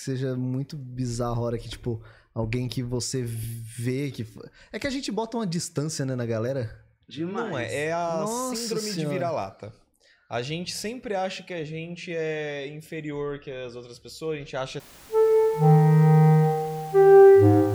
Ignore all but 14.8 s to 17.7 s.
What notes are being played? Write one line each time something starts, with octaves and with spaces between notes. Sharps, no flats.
A4
D#3
G4
G#2